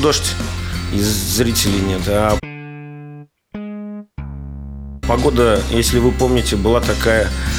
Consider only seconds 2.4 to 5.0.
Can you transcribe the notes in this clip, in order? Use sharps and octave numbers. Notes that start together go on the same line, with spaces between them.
D3
G#3
C#2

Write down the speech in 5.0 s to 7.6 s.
погода, если вы помните, была такая